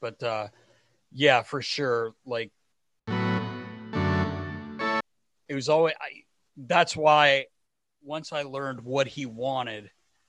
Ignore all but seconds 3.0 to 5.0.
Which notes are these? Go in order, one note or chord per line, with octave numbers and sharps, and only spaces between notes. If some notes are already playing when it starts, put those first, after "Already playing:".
A2 F#3 B3
F#2 D3 A3
A3 E4 A4 C#5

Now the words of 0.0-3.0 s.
But uh, yeah, for sure. Like